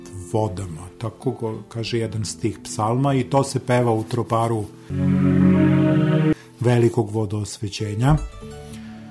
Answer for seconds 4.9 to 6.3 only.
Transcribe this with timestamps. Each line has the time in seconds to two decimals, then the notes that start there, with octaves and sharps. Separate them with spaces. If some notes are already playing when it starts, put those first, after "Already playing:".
Already playing: F#2 C#3 F#3
5.27 C#3 F#3 D#4
5.72 D#3 F#3 D#4